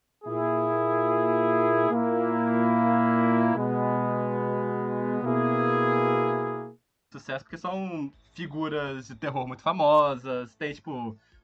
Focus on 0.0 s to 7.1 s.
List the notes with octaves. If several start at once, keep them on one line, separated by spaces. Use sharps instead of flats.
A#2 A#3 E4 G#4
A#2 A#3 E4
B2 G#3 B3
B2 A#3 E4 G#4